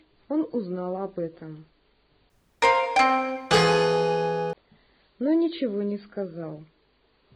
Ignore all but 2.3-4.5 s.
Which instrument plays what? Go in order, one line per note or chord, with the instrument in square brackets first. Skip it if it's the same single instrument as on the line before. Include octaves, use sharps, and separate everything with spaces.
[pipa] A#4 C5 F5
C4 G5
[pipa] B2 F3 [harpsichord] E3 G#4